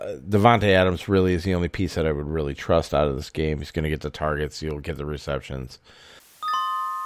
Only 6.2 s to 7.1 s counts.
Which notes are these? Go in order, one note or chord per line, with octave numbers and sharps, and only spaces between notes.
D#6
A6
C6